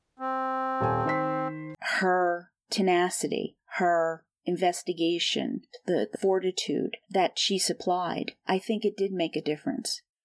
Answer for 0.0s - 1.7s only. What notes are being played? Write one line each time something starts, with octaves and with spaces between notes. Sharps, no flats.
C4
D#1 A4 G#5
D#3 C5 B6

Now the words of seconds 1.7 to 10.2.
Her tenacity, her investigation, the fortitude that she supplied, I think it did make a difference.